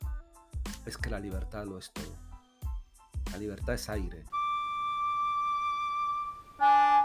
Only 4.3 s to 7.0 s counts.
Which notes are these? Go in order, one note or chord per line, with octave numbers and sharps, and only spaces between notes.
D6
D4 G#5